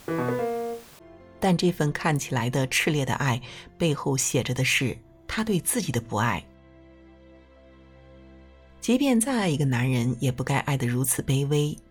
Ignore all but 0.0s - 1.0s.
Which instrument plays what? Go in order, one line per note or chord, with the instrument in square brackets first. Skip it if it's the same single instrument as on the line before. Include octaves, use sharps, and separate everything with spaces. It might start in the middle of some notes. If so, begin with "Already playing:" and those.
[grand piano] E3
B2
B3
A#3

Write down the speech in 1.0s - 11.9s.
但这份看起来的炽烈的爱，背后写着的是他对自己的不爱。即便再爱一个男人，也不该爱得如此卑微。